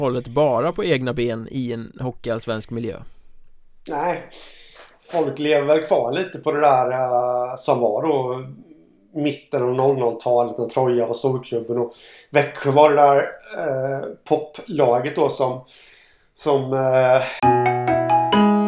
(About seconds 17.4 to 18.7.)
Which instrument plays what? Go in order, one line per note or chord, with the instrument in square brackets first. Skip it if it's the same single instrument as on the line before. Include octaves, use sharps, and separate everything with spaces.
[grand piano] B2 [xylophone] G#5
[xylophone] F#5
[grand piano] E4 [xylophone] F#5
[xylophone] G#5
[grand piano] G#3 [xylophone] B5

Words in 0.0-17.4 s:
hållet bara på egna ben i en hockeyallsvensk miljö Nej folk lever väl kvar lite på det där uh, som var då mitten av 00-talet när Troja var storklubben och Växjö var det där uh, poplaget då som som uh,